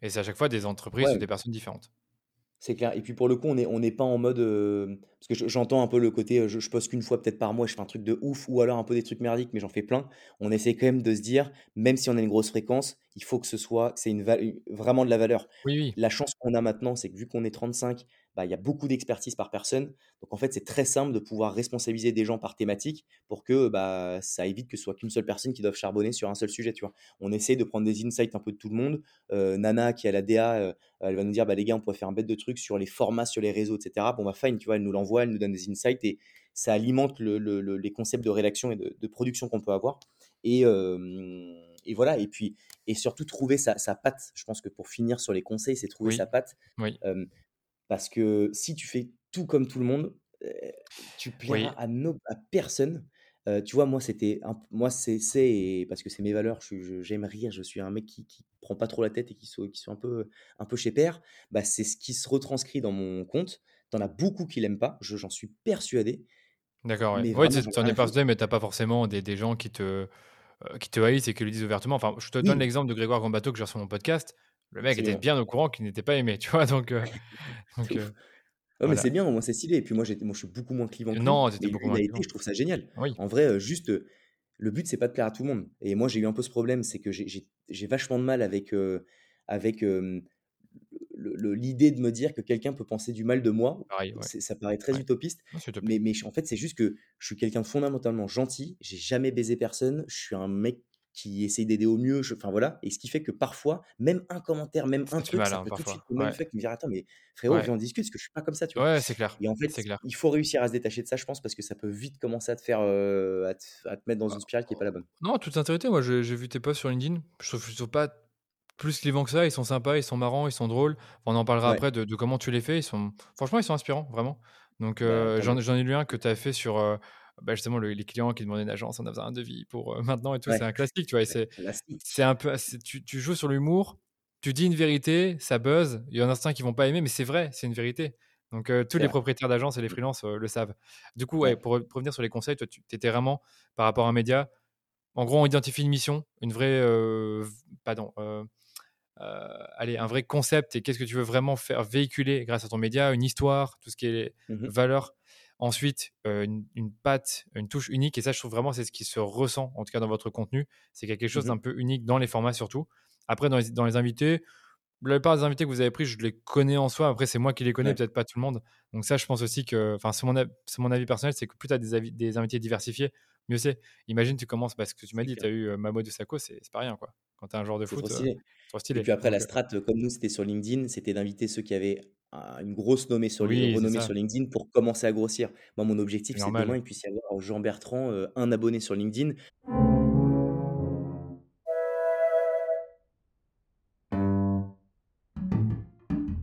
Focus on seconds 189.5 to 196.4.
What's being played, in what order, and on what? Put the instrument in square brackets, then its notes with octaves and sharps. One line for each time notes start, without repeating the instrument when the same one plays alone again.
[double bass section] C#2 C3 A3 B3 C4
C#3 E3
F2
[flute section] B4 C#5 E5
[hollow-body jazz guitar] G2
[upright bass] F#3
A2
F4
D4
E1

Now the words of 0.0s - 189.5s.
Et c'est à chaque fois des entreprises Ouais, ou des personnes différentes. C'est clair. Et puis pour le coup, on n'est on pas en mode. euh, parce que je- j'entends un peu le côté, euh, je, je poste qu'une fois peut-être par mois, je fais un truc de ouf, ou alors un peu des trucs merdiques, mais j'en fais plein. On essaie quand même de se dire, même si on a une grosse fréquence, il faut que ce soit, c'est une- vraiment de la valeur. Oui, oui. La chance qu'on a maintenant, c'est que vu qu'on est 35, bah, il y a beaucoup d'expertise par personne. Donc en fait, c'est très simple de pouvoir responsabiliser des gens par thématique pour que bah, ça évite que ce soit qu'une seule personne qui doive charbonner sur un seul sujet. Tu vois. On essaie de prendre des insights un peu de tout le monde. Euh, Nana, qui a la DA, euh, elle va nous dire bah, les gars, on pourrait faire un bête de trucs sur les formats, sur les réseaux, etc. Bon, bah, fine, tu vois, elle nous l'envoie, elle nous donne des insights et ça alimente le, le, les concepts de rédaction et de, de production qu'on peut avoir. Et, euh, et voilà, et puis, et surtout trouver sa, sa patte. Je pense que pour finir sur les conseils, c'est trouver sa patte. Oui. Euh, parce que si tu fais tout comme tout le monde, euh, tu plairas à, no, à personne. Euh, tu vois, moi, c'était, moi, c'est, parce que c'est mes valeurs. J'aime rire. Je suis un mec qui, qui prend pas trop la tête et qui soit, qui un peu, un peu chez père. Bah, c'est ce qui se retranscrit dans mon compte. T'en as beaucoup qui l'aiment pas. J'en suis persuadé. D'accord. Ouais. ouais tu en es persuadé, mais t'as pas forcément des, des gens qui te, euh, qui te haïssent et qui le disent ouvertement. Enfin, je te donne l'exemple de Grégoire Gambato que j'ai sur mon podcast. Le mec était bien au courant qu'il n'était pas aimé, tu vois. Donc, euh, donc euh, mais c'est bien, au moins c'est stylé. Et puis moi, moi, je suis beaucoup moins clivant. Que non, c'était beaucoup moins. Été, je trouve ça génial. En vrai, juste, le but, c'est pas de plaire à tout le monde. Et moi, j'ai eu un peu ce problème, c'est que j'ai vachement de mal avec, avec l'idée de me dire que quelqu'un peut penser du mal de moi. Ça paraît très utopiste. mais, mais en fait, c'est juste que je suis quelqu'un de fondamentalement gentil. J'ai jamais baisé personne. Je suis un mec qui essaye d'aider au mieux. Enfin voilà. Et ce qui fait que parfois, même un commentaire, même un truc, ça peut tout de suite me fait me dire Attends, mais frérot, viens en discute parce que je suis pas comme ça. Tu vois. Ouais, c'est clair. Et en fait, clair. il faut réussir à se détacher de ça, je pense, parce que ça peut vite commencer à te faire, euh, à, te, mettre dans une spirale qui est pas la bonne. Non, toute sincérité, moi j'ai vu tes posts sur LinkedIn. Je trouve, je trouve pas plus clivants que ça. Ils sont sympas, ils sont marrants, ils sont drôles. On en parlera après de, comment tu les fais. Ils sont, franchement, ils sont inspirants, vraiment. Donc, euh, j'en ai lu un que tu as fait sur. Euh, bah, justement les clients qui demandaient une agence, on a besoin un devis pour euh, maintenant et tout. C'est un classique, tu vois. C'est un peu, tu, tu, joues sur l'humour, tu dis une vérité, ça buzz. Il y en a certains qui vont pas aimer, mais c'est vrai, c'est une vérité. Donc tous les propriétaires d'agences et les freelances le savent. Du coup, ouais, pour, revenir sur les conseils, toi, tu étais vraiment par rapport à un média. En gros, on identifie une mission, une vraie, pardon, allez, un vrai concept et qu'est-ce que tu veux vraiment faire véhiculer grâce à ton média, une histoire, tout ce qui est mmh valeur. Ensuite, euh, une, une, patte, une touche unique. Et ça, je trouve vraiment, c'est ce qui se ressent, en tout cas dans votre contenu. C'est quelque chose mmh d'un peu unique dans les formats surtout. Après, dans les, dans les invités, la plupart des invités que vous avez pris, je les connais en soi. Après, c'est moi qui les connais, peut-être pas tout le monde. Donc ça, je pense aussi que, enfin, c'est mon, mon, avis personnel, c'est que plus tu as des, des invités diversifiés, mieux c'est. Imagine, tu commences, parce que tu m'as dit, tu as eu euh, Mamo de Sako, c'est pas rien, quoi. Quand tu as un joueur de foot, trop stylé. trop stylé. Et puis après, la strat, comme nous, c'était sur LinkedIn, c'était d'inviter ceux qui avaient une grosse nommée sur, renommée sur LinkedIn pour commencer à grossir. Moi, mon objectif, c'est que demain, il puisse y avoir Jean Bertrand euh, un abonné sur LinkedIn,